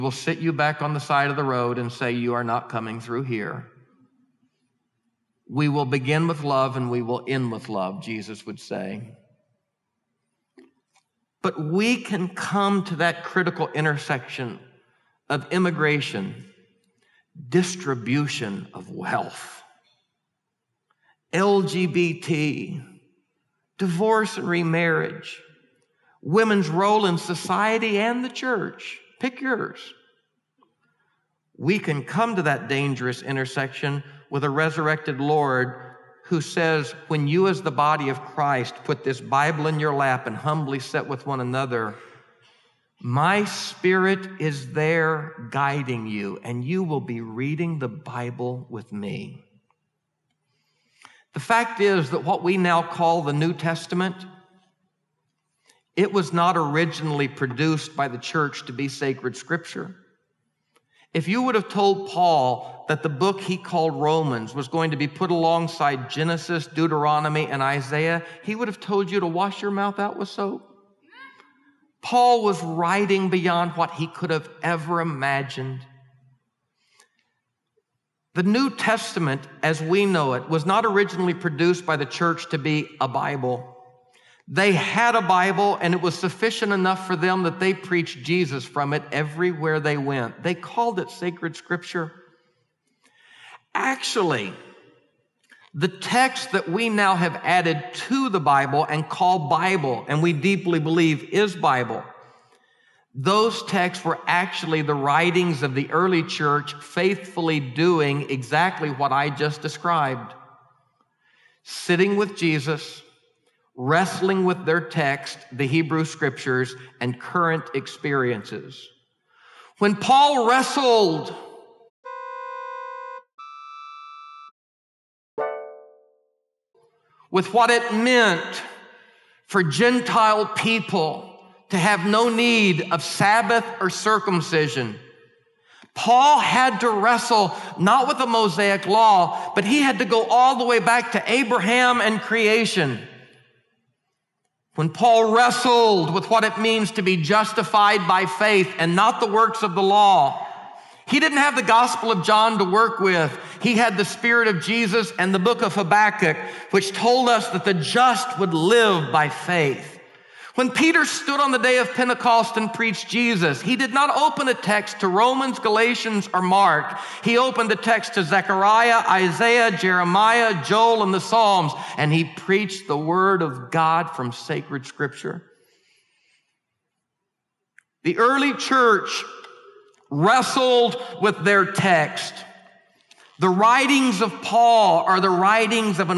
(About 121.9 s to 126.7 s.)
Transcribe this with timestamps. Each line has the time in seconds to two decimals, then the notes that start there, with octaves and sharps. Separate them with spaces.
122.05 B4 C5
123.39 D6 E6
125.38 A4 C5 D5 E5 F#5